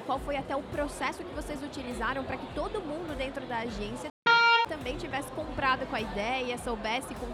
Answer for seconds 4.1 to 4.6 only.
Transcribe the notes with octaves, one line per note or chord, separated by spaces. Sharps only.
A#4